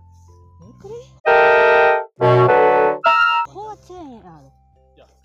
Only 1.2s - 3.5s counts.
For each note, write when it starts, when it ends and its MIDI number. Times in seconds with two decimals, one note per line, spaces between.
1.26 1.99 67
1.26 1.99 69
1.26 1.99 70
1.26 1.99 75
1.26 1.99 76
1.26 1.99 79
2.21 2.47 42
2.21 2.47 47
2.48 2.92 50
2.48 2.92 54
2.48 2.92 69
2.48 2.92 71
3.05 3.40 82
3.05 3.40 88
3.05 3.40 89